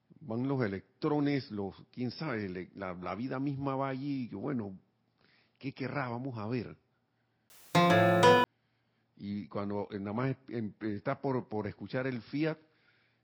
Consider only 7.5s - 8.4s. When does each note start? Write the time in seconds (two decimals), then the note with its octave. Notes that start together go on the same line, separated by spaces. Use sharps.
7.75 F3
7.90 A2
8.23 B3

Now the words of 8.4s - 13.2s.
y cuando nada más está por, por escuchar el fiat,